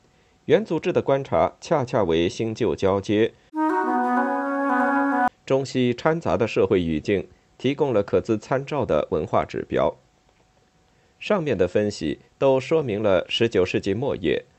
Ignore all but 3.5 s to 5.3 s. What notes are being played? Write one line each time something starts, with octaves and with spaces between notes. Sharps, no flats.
D#4
F#4
B3
B3
C#4
B3
C#4
B3